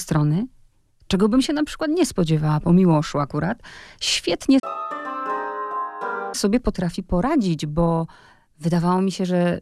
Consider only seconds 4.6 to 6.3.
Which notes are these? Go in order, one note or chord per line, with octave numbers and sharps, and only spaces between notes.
E5 A5 D#6
D4 D5
C4
G#3 D#4
F5
G3 A#3 B3 G4